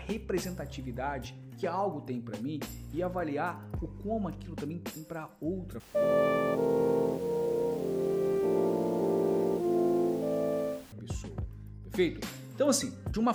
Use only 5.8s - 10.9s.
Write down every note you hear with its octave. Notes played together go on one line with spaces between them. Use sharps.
F2 C3 E3 A3 D5
A#4
F2 D3 F3 A3 C4 A#4
G4
A2 F3 A#3 D4
G4
A2 E3 A3 C4 F4
D5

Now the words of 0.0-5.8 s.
representatividade que algo tem para mim e avaliar o como aquilo também tem para outra